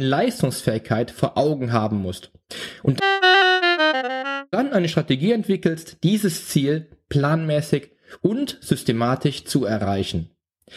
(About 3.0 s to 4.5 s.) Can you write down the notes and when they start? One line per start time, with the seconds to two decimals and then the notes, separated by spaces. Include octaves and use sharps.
3.01 G4
3.22 F#4
3.35 G4
3.42 F#4
3.62 F4
3.78 D#4
3.93 C4
4.03 B3
4.09 C4
4.24 C#4